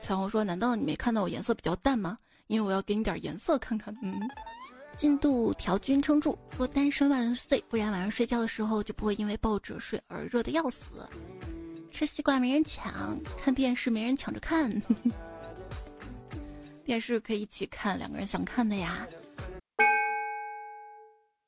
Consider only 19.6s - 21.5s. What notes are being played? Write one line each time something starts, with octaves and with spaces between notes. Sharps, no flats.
A4 G#5 G6 C#7 D#7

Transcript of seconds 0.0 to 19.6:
彩虹说：“难道你没看到我颜色比较淡吗？因为我要给你点颜色看看。”嗯，进度条君撑住，说单身万岁，不然晚上睡觉的时候就不会因为抱着睡而热的要死。吃西瓜没人抢，看电视没人抢着看，电视可以一起看，两个人想看的呀。